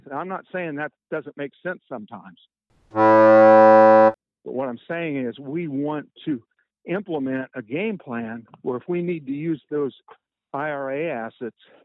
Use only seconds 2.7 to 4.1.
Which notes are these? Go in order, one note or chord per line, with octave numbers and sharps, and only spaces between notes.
A2